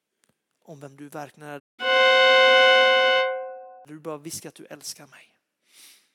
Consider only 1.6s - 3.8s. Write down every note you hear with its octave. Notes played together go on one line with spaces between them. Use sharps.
C5 F#5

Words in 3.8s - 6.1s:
Du bara viskar att du älskar mig.